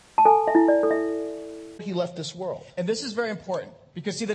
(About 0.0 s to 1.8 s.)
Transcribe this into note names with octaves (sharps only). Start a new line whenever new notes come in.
A5
A4 G#5
E5
E4
D5
A4
E5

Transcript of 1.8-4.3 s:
he left this world. And this is very important. Because see, the